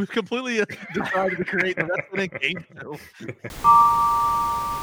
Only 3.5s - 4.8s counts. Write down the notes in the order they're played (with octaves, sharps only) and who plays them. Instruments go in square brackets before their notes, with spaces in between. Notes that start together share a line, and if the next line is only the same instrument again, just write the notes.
[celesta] A#5 D6